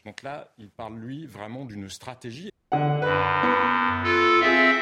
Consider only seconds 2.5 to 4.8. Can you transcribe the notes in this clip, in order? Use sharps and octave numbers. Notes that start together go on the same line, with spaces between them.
D3 F#5
F#2 B4
B3
F4 A4
C4 F4 G#4 E5